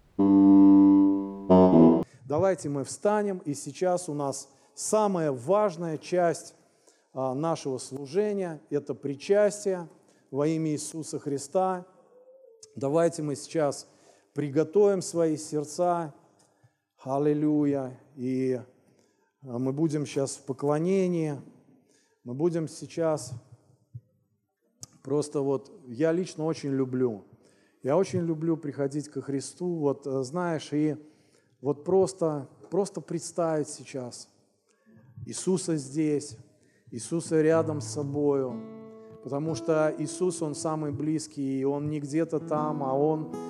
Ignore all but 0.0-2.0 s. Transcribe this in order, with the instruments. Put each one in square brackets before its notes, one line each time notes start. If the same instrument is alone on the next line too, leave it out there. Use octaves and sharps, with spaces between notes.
[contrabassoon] G2
F#2
E2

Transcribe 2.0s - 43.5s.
Давайте мы встанем, и сейчас у нас самая важная часть нашего служения– это причастие во имя Иисуса Христа. Давайте мы сейчас приготовим свои сердца. Аллилуйя. И а, мы будем сейчас в поклонении. Мы будем сейчас просто вот, я лично очень люблю. Я очень люблю приходить ко Христу, вот э, знаешь, и вот просто, просто представить сейчас Иисуса здесь, Иисуса рядом с собою, потому что Иисус, Он самый близкий, и Он не где-то там, а Он